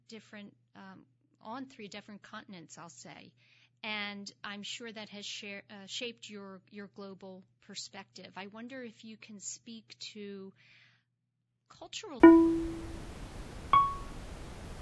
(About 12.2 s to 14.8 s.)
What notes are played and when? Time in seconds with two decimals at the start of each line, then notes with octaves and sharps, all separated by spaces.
12.23 E4
13.73 C#6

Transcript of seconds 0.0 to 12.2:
different um, on three different continents, I'll say, and I'm sure that has share, uh, shaped your your global perspective. I wonder if you can speak to cultural